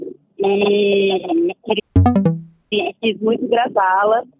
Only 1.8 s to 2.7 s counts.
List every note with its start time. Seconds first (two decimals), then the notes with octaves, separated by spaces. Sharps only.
1.96 F#2
2.06 B3
2.16 G3
2.25 E3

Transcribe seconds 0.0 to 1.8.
e,